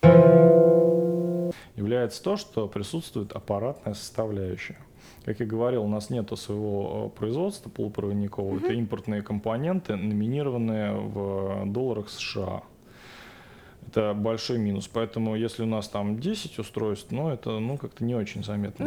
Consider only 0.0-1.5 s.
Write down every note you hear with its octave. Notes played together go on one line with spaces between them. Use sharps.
E3 F3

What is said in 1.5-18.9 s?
является то, что присутствует аппаратная составляющая. Как я говорил, у нас нет своего э, производства полупроводникового. Uh-huh. Это импортные компоненты, номинированные в долларах США. Это большой минус. Поэтому если у нас там 10 устройств, ну это ну как-то не очень заметно.